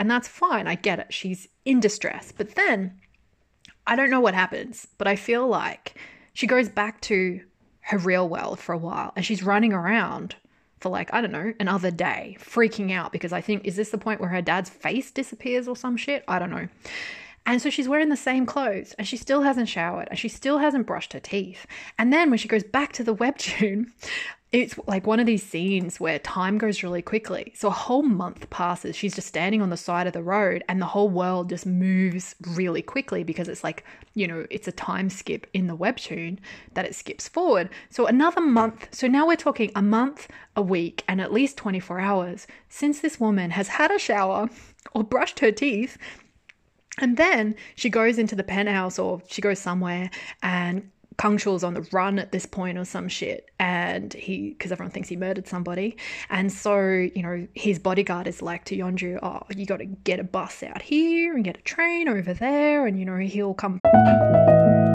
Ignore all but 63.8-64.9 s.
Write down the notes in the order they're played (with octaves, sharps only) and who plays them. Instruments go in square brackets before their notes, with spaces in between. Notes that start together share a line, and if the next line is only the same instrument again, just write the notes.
[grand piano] E5
A2 F#5
A2 E5
D#5
E3 E5
E3 D#5
A2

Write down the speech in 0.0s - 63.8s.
And that's fine. I get it. She's in distress. But then I don't know what happens, but I feel like she goes back to her real world for a while and she's running around for like, I don't know, another day, freaking out because I think, is this the point where her dad's face disappears or some shit? I don't know. And so she's wearing the same clothes and she still hasn't showered and she still hasn't brushed her teeth. And then when she goes back to the webtoon, it's like one of these scenes where time goes really quickly. So a whole month passes. She's just standing on the side of the road and the whole world just moves really quickly because it's like, you know, it's a time skip in the webtoon that it skips forward. So another month. So now we're talking a month, a week, and at least 24 hours since this woman has had a shower or brushed her teeth. And then she goes into the penthouse or she goes somewhere and Kang Chul's on the run at this point or some shit, and he because everyone thinks he murdered somebody, and so you know his bodyguard is like to Yeonju, oh, you got to get a bus out here and get a train over there, and you know he'll come